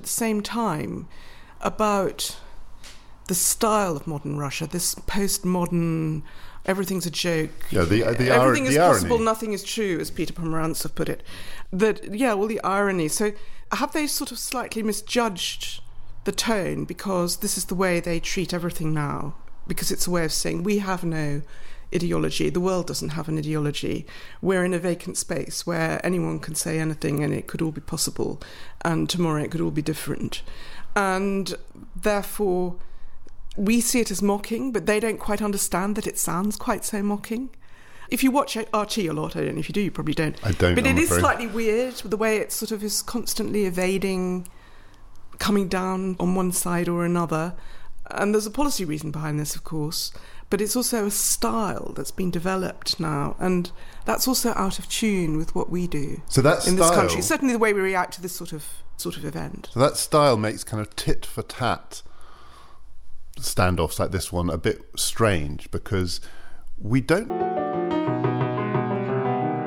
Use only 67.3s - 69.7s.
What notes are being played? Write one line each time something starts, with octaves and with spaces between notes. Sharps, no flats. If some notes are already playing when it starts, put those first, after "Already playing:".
Already playing: F3 A3 F#4
F#4
D4
F3
D#4
B2
B2
B2
G#3
B2
G3
C3
B3
D#3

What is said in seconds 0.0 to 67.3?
the same time about the style of modern Russia, this postmodern, everything's a joke. Yeah, the- uh, the ir- everything is possible, irony. nothing is true, as Peter Pomerantsev put it. That yeah, well, the irony. So have they sort of slightly misjudged the tone because this is the way they treat everything now? Because it's a way of saying we have no ideology. The world doesn't have an ideology. We're in a vacant space where anyone can say anything and it could all be possible, and tomorrow it could all be different. And therefore, we see it as mocking, but they don't quite understand that it sounds quite so mocking. If you watch RT a lot, I don't know if you do, you probably don't. I don't, But I'm it is afraid. slightly weird the way it sort of is constantly evading coming down on one side or another. And there's a policy reason behind this, of course, but it's also a style that's been developed now, and that's also out of tune with what we do So that in this country. Certainly, the way we react to this sort of sort of event. So that style makes kind of tit for tat standoffs like this one a bit strange because we don't